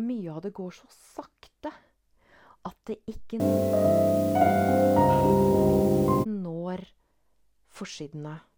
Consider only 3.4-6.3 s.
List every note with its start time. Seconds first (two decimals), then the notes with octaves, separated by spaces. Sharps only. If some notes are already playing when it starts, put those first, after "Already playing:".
Already playing: G2 A3 C4 E5
3.56 G2
3.73 D#5
3.84 E3 E5
4.12 A3
4.35 F#5
4.41 G2 F5
4.68 C4
4.96 C#2 A#5
5.24 G3
5.52 C#2
5.81 C#2
6.08 B2 C6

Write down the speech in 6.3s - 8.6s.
når forsidene